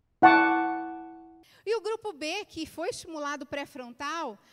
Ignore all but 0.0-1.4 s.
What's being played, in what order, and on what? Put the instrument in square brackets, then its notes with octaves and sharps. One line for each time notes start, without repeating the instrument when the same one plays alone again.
[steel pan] E4 F#5 A5 C#6 D6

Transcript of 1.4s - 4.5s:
E o grupo B, que foi estimulado pré-frontal,